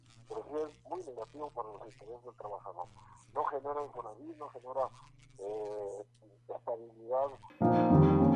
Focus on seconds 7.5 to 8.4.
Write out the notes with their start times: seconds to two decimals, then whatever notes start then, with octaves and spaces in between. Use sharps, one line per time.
7.60 A#2 F3 A#3 D#4
7.90 F2 D#3 G3
8.20 A#3 C#4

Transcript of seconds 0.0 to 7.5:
pero sí es muy negativo para los intereses del trabajador. No genera economía, no genera eh, estabilidad